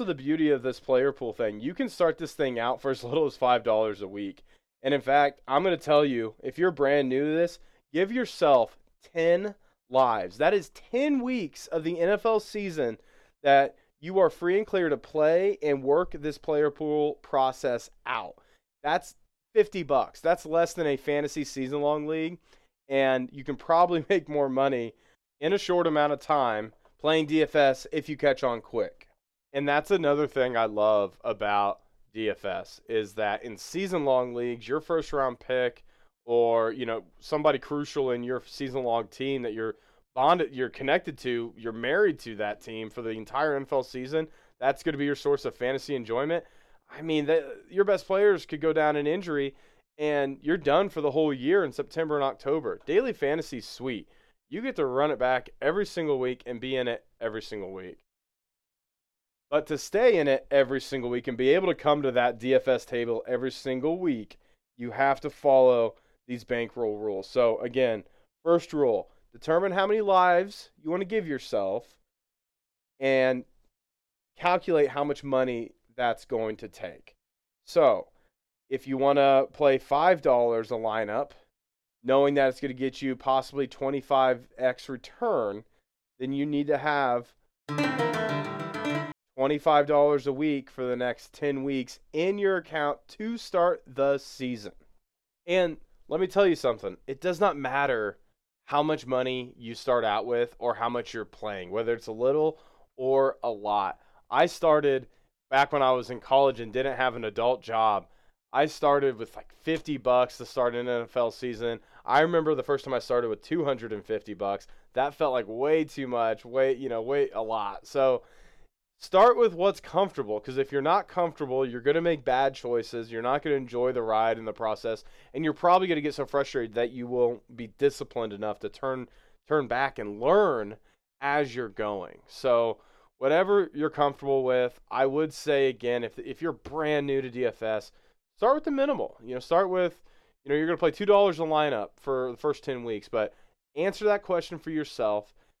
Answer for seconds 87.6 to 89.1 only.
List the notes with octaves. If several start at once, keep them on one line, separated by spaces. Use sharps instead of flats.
D3
D4
A2 C4
E3 A#3
E2 A3
D3 G3
A2
E3
G2 A3
D4
D3
E4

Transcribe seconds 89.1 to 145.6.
$25 a week for the next 10 weeks in your account to start the season. And let me tell you something, it does not matter how much money you start out with or how much you're playing, whether it's a little or a lot. I started back when I was in college and didn't have an adult job. I started with like 50 bucks to start an NFL season. I remember the first time I started with 250 bucks. That felt like way too much, way, you know, way a lot. So start with what's comfortable because if you're not comfortable, you're going to make bad choices. You're not going to enjoy the ride and the process, and you're probably going to get so frustrated that you won't be disciplined enough to turn turn back and learn as you're going. So, whatever you're comfortable with, I would say again, if if you're brand new to DFS, start with the minimal. You know, start with you know you're going to play two dollars a lineup for the first ten weeks, but answer that question for yourself.